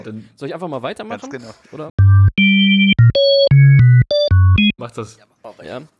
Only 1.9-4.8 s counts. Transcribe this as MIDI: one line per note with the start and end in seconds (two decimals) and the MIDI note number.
1.99 2.28 43
2.38 2.92 55
2.99 3.10 46
3.15 3.47 73
3.51 3.79 49
3.79 4.02 47
4.11 4.28 74
4.31 4.56 42
4.58 4.70 56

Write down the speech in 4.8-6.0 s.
Mach das. Ja.